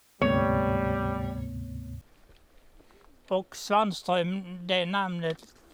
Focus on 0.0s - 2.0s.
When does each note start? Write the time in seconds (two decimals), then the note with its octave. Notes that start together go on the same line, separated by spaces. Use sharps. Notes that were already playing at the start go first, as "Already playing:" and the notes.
0.22 D2 G#2 C3 G3 A3 B3 C#5